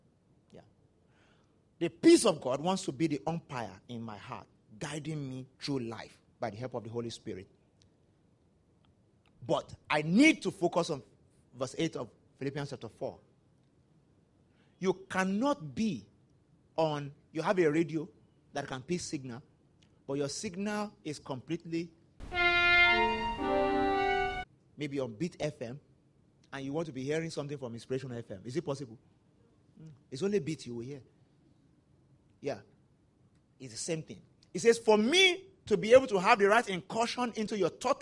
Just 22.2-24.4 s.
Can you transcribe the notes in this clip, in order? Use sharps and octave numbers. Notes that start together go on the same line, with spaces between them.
F4
A3 A#5
C4 D4 G4
F#5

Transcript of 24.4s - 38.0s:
maybe on Beat FM and you want to be hearing something from Inspiration FM. Is it possible? Mm. It's only beat you will hear. Yeah. It's the same thing. It says, For me to be able to have the right incursion into your thought